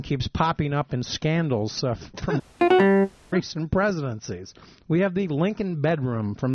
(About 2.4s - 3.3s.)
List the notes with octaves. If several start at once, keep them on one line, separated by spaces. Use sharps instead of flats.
F4
F#4
G3